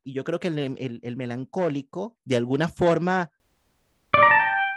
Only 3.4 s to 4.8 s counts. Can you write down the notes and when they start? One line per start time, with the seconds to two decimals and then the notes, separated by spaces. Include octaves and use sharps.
4.14 D5
4.23 A#5
4.31 A5
4.40 G5